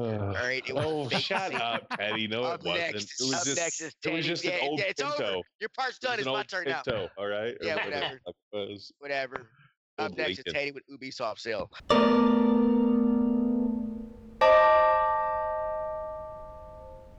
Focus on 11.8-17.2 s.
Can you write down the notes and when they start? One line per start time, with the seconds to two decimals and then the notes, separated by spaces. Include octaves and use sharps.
11.91 A3 B3 A#4 D5
14.41 C5 D#5 A5 D6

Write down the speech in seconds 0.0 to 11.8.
Ugh. all right, it oh, was Oh, fake shut seed. up, Teddy. No, it wasn't. next, it was just, next is it was Teddy. just Yeah, an old yeah, it's Pinto. over. Your part's done. It It's my old turn now. Pinto, All right. Yeah, whatever whatever. fuck it was. Whatever. Old next is. With Ubisoft sale.